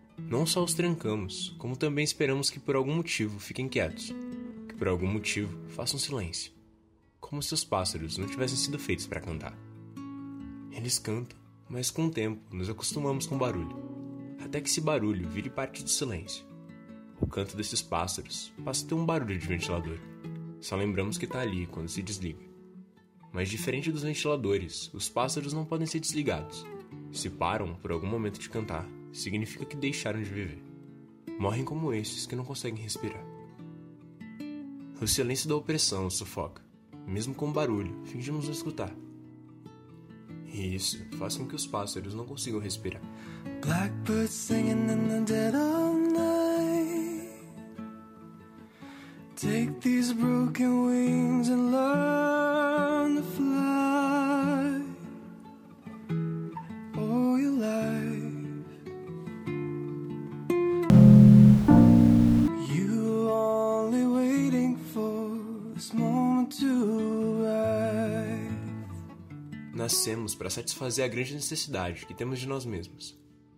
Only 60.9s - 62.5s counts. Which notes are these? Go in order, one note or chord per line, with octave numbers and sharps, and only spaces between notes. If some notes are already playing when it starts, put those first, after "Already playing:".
Already playing: C3 F3 G#3
A2 F3 A#3 D4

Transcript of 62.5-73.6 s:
Nascemos para satisfazer a grande necessidade que temos de nós mesmos.